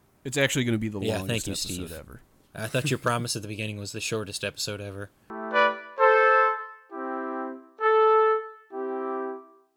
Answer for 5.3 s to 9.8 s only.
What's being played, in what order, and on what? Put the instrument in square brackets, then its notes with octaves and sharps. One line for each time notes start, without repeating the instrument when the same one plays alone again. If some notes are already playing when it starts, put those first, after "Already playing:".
Already playing: [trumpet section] A3 E4 G4
B4 D5
A4 C5
C4 E4 G4
A4
C4 E4 G4